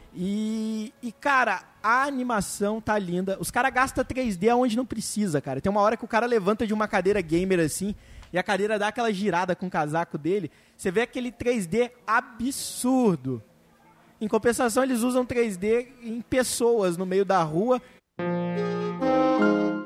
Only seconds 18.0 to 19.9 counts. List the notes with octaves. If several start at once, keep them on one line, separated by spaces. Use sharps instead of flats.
A#2 F3
G#4
E2 C4 D#4
F3 G#3 C6 F6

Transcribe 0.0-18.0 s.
E, e, cara, a animação tá linda. Os caras gastam 3D aonde não precisa, cara. Tem uma hora que o cara levanta de uma cadeira gamer assim, e a cadeira dá aquela girada com o casaco dele. Você vê aquele 3D absurdo. Em compensação, eles usam 3D em pessoas no meio da rua,